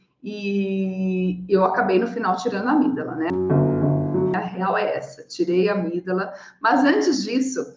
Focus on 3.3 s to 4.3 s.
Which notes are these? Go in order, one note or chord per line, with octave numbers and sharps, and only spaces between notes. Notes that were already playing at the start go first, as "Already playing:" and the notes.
Already playing: F#2 F#3
G1
G1
F#3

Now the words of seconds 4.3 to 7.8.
A real é essa, tirei a amígdala. Mas antes disso,